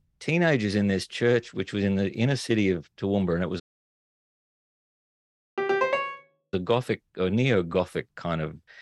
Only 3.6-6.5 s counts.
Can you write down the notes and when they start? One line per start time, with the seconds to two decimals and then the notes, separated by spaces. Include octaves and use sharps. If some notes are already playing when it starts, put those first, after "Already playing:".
5.58 G4
5.69 G4
5.81 C5
5.93 C#5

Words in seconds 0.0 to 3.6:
teenagers in this church which was in the inner city of Toowoomba and it was